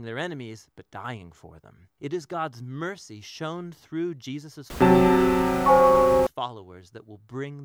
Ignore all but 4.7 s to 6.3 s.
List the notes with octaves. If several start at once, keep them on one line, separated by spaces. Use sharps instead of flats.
C3 F#3 A5
C5 G#5 C#6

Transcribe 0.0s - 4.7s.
their enemies, but dying for them. It is God's mercy shown through Jesus'